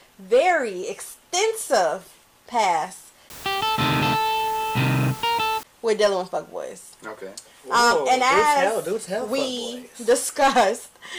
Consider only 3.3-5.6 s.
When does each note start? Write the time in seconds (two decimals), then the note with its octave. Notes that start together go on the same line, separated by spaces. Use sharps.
3.46 G4
3.62 A4
3.78 D2 C3 D#3 A4
4.02 A4
4.75 C2 C3 D#3
5.23 A#4
5.40 A4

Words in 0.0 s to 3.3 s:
very extensive past